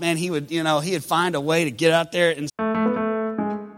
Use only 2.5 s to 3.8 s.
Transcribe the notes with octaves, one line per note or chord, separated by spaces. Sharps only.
A3
A3
B3
A3
G#3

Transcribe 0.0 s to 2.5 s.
man, he would, you know, he would find a way to get out there and